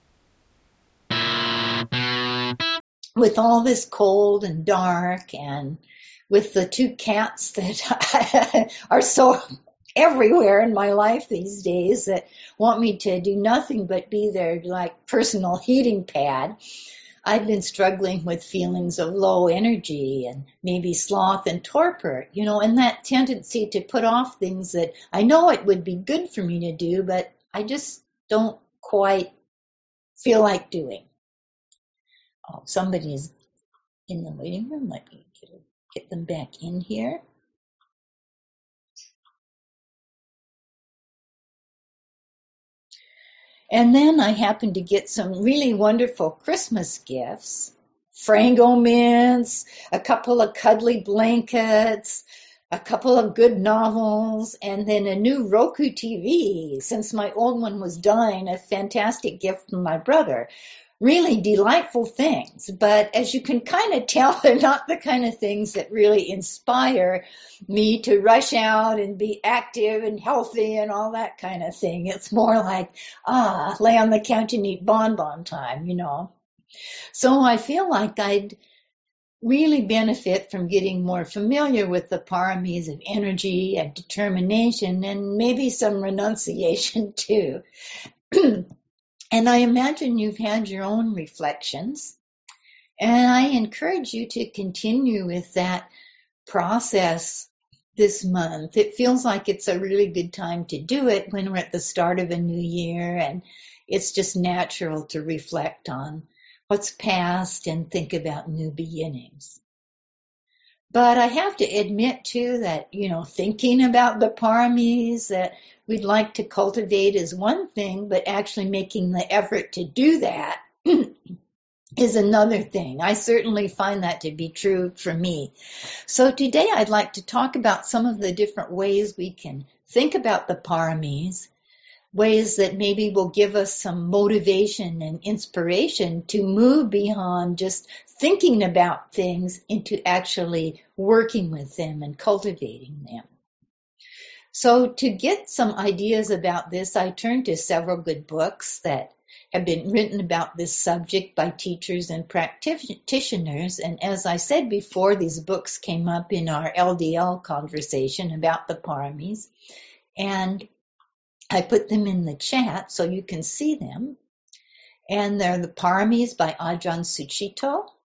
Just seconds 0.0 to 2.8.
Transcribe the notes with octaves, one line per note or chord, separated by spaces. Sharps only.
A#2 E4
B2
E4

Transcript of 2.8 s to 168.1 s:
with all this cold and dark and with the two cats that are so everywhere in my life these days that want me to do nothing but be their like personal heating pad. I've been struggling with feelings of low energy and maybe sloth and torpor, you know, and that tendency to put off things that I know it would be good for me to do, but I just don't quite feel like doing. Oh, somebody's in the waiting room. Let me get, get them back in here. And then I happened to get some really wonderful Christmas gifts. Frango mints, a couple of cuddly blankets, a couple of good novels, and then a new Roku TV since my old one was dying, a fantastic gift from my brother really delightful things, but as you can kind of tell, they're not the kind of things that really inspire me to rush out and be active and healthy and all that kind of thing. It's more like, ah, lay on the couch and eat bonbon time, you know. So I feel like I'd really benefit from getting more familiar with the paramis of energy and determination and maybe some renunciation too. And I imagine you've had your own reflections. And I encourage you to continue with that process this month. It feels like it's a really good time to do it when we're at the start of a new year and it's just natural to reflect on what's past and think about new beginnings. But I have to admit too that, you know, thinking about the paramis that we'd like to cultivate is one thing, but actually making the effort to do that is another thing. I certainly find that to be true for me. So today I'd like to talk about some of the different ways we can think about the paramis, ways that maybe will give us some motivation and inspiration to move beyond just thinking about things into actually working with them and cultivating them. So to get some ideas about this, I turned to several good books that have been written about this subject by teachers and practitioners. And as I said before, these books came up in our LDL conversation about the paramis. And I put them in the chat so you can see them. And they're the Paramis by Ajahn Sucitto,